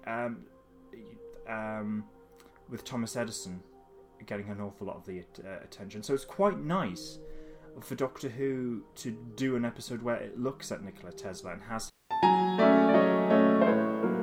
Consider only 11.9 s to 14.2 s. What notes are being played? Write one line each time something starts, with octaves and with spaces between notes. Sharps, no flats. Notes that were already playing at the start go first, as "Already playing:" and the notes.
A5
F#3 G#5 A#5
A3 C#4 D5 E5
D5
F#3 C#5 D#5
A3 C#4 C#5 D#5
C5
A2 B4 C#5
F#3 A#3